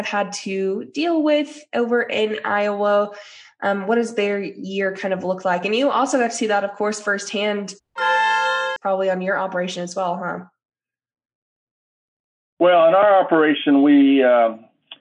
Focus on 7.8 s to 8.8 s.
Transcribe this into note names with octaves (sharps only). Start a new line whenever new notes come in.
G3 A#4 C5 A5 F6 G#6